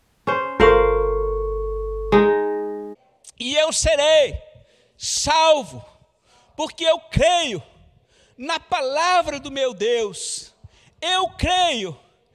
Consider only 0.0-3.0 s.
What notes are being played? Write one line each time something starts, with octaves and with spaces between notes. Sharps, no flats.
C#4 C5
G1 A4 A#4 C5 F5 C#6
G#3 D#4